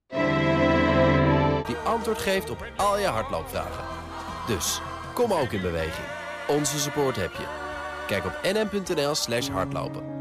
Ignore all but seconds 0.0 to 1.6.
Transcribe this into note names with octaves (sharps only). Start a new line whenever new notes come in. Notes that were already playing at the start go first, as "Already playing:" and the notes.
E2 D3 G3 C4 E4 C5 E5
A4 D5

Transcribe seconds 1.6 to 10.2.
die antwoord geeft op al je hardloopvragen. Dus, kom ook in beweging. Onze support heb je. Kijk op nn.nl slash hardlopen.